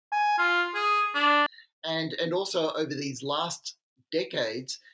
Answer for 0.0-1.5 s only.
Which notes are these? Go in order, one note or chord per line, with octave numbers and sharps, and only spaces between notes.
G#5
F4
G#4
D4